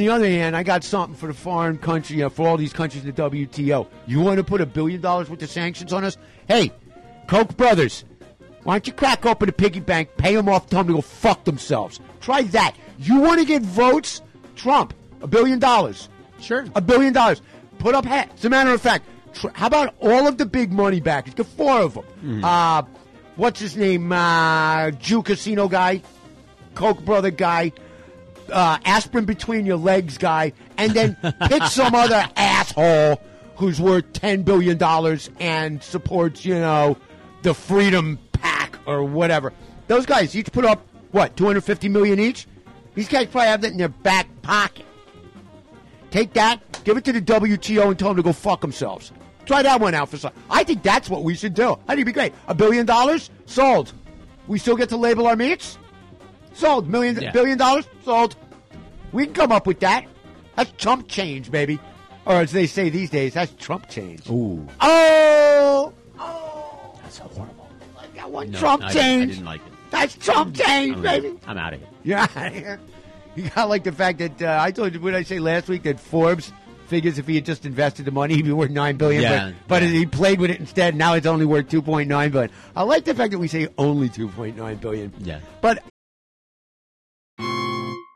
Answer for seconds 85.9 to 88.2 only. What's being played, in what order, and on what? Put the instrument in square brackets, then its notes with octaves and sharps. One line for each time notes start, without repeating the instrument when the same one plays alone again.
[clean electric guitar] A2 C3 [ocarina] F4 [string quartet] C6 [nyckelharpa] C#6